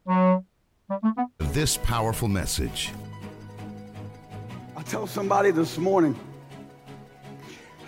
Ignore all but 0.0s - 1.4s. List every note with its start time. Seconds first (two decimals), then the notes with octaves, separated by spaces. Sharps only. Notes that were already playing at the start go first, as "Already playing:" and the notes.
0.08 F#3
0.89 G3
1.03 A3
1.17 B3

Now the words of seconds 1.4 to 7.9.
this powerful message. I told somebody this morning, I